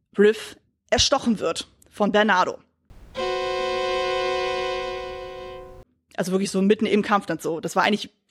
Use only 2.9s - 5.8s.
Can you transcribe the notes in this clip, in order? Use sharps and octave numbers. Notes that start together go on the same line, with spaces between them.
F#4 B4 C5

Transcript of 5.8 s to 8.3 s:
Also wirklich so mitten im Kampf dann so. Das war eigentlich